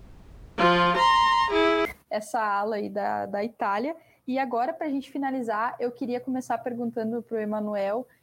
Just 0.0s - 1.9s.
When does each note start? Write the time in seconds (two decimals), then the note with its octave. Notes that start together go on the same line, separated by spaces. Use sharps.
0.58 F3 F4
0.97 A#5 C6
1.51 E4 G#4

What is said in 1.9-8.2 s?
essa ala aí da, da Itália. E agora, para a gente finalizar, eu queria começar perguntando para o Emanuel